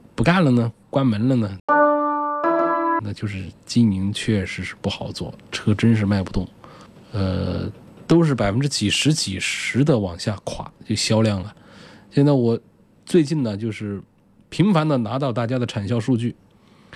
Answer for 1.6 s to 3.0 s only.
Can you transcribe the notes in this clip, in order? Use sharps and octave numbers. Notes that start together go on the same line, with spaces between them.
D4
E4
E4